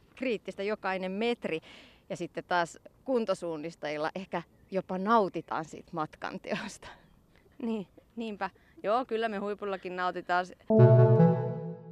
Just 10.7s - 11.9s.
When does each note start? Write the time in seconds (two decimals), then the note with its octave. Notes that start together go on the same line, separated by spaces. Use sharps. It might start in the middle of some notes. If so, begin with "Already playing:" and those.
Already playing: A3
10.79 B2
10.98 B2
11.19 E3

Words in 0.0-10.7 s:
kriittistä jokainen metri. Ja sitten taas kuntosuunnistajilla ehkä jopa nautitaan siitä matkanteosta. Niin, niinpä. Joo, kyllä me huipullakin nautitaan